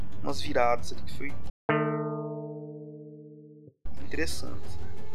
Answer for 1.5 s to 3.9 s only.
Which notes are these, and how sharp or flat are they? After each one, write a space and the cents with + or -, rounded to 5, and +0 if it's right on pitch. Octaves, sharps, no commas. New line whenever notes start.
D#3 -40 A3 +0